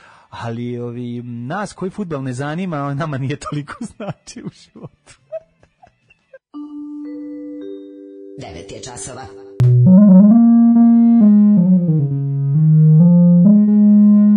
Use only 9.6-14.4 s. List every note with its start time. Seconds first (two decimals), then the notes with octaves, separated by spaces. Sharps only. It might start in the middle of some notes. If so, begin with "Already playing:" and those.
Already playing: B2
9.86 F#3
9.97 G#3
10.08 F#3
10.20 G#3
10.31 A#3
10.75 A#3
11.21 G#3
11.57 F3
11.66 F#3
11.77 F3
11.88 D#3
11.99 C#3
12.11 C#3
12.55 D#3
13.00 F3
13.45 G#3
13.68 G#3